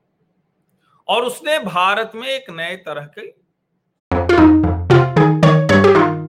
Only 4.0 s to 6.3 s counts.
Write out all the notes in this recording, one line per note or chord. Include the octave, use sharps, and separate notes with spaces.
F2
F4
F2 D#4
F2
C3 F4
D#3 G#4
D#3 C#5
G2 C#5
G4
D#3 F4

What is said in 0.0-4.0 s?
और उसने भारत में एक नए तरह के